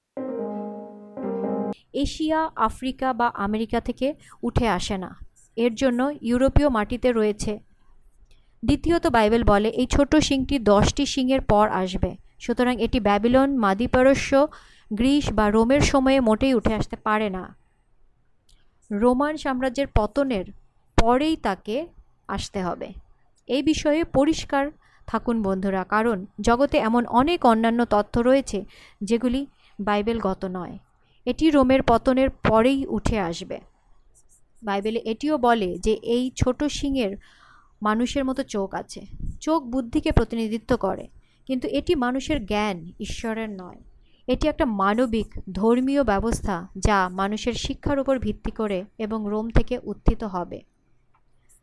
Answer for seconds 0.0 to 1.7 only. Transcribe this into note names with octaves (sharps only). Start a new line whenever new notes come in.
C4
A#3
G#3
C4
G3 A#3
G#3 C4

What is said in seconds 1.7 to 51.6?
এশিয়া, আফ্রিকা বা আমেরিকা থেকে উঠে আসে না। এর জন্য ইউরোপীয় মাটিতে রয়েছে। দ্বিতীয়ত বাইবেল বলে, এই ছোট শিংটি দশটি শিংয়ের পর আসবে। সুতরাং এটি ব্যাবিলন মাদিপারস্য গ্রিস বা রোমের সময়ে মোটেই উঠে আসতে পারে না। রোমান সাম্রাজ্যের পতনের পরেই তাকে আসতে হবে। এই বিষয়ে পরিষ্কার থাকুন বন্ধুরা, কারণ জগতে এমন অনেক অন্যান্য তথ্য রয়েছে যেগুলি বাইবেলগত নয়। এটি রোমের পতনের পরেই উঠে আসবে। বাইবেলে এটিও বলে যে এই ছোট সিংয়ের মানুষের মতো চোখ আছে। চোখ বুদ্ধিকে প্রতিনিধিত্ব করে, কিন্তু এটি মানুষের জ্ঞান, ঈশ্বরের নয়। এটি একটা মানবিক, ধর্মীয় ব্যবস্থা যা মানুষের শিক্ষার উপর ভিত্তি করে এবং রোম থেকে উত্থিত হবে।